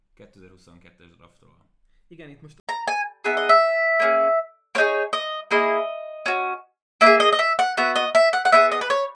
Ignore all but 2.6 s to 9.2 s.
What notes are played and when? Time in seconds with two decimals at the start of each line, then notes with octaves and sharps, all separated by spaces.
2.69 A#5
2.88 G#5
3.24 B3 D#4 G#4 E5
3.37 D#5
3.49 E5
4.00 A#3 C#4 E4 G#4
4.75 A#3 D#4 G#4 C#5
5.13 D#5
5.51 A#3 E4 G#4 D#5
6.26 C#4 F#4
7.01 A#3 D#4 E5
7.06 G#4
7.20 D#5
7.33 D#5
7.39 E5
7.59 F#5
7.77 B3 F#4 E5
7.96 D#5
8.15 E5
8.33 F#5
8.45 F#5
8.52 B3 E4 G#4 E5
8.72 D#5
8.81 B4
8.90 C#5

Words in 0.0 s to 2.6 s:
2022-es draftról. Igen, itt most